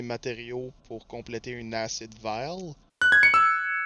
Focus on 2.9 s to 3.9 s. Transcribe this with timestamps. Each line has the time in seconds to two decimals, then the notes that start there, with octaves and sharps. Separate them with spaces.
3.02 F#6
3.12 G#6
3.23 C#7
3.34 E6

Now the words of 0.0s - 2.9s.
matériaux pour compléter une acid vial.